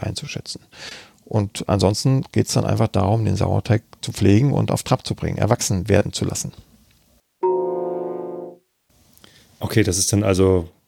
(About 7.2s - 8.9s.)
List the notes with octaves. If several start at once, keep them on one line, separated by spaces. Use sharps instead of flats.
B2 D3 F3 F#4 A#5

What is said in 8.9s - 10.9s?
Okay, das ist dann also